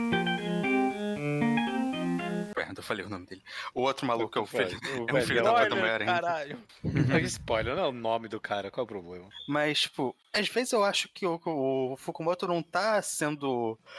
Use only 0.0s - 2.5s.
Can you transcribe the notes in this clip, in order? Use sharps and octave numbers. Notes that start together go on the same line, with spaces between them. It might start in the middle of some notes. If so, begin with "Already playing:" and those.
Already playing: A#3
F3 G4 G5
G5
G#3 G#4 G#5
C4 G4 G5
G#3
D3
A#3
G#5
C4 G4 G5
F3 D#4 D#5
G#3 F4 F5